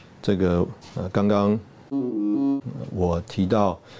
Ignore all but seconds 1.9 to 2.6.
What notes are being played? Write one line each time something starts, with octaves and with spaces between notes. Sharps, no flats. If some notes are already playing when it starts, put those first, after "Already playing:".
C#3
B2
A2
G#2
C#3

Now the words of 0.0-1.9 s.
这个呃刚刚